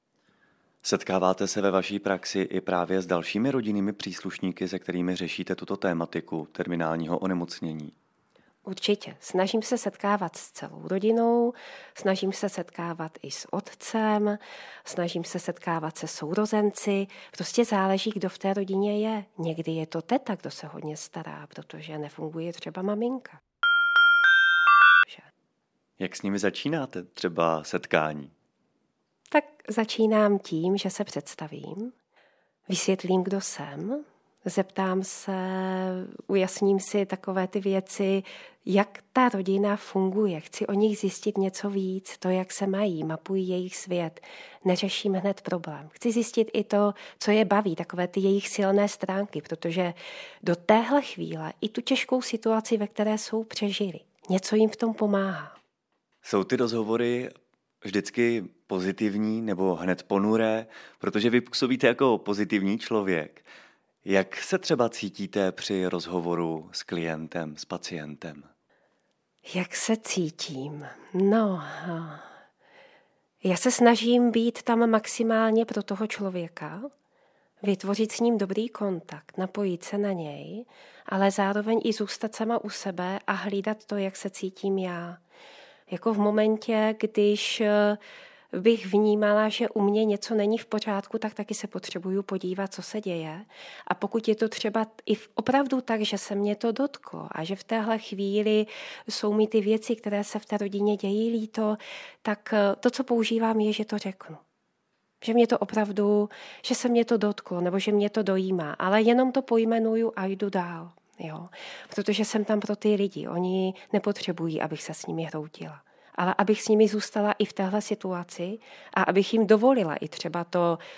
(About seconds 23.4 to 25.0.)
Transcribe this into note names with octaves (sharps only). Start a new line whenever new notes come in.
F6
F6
G6
D6
F#6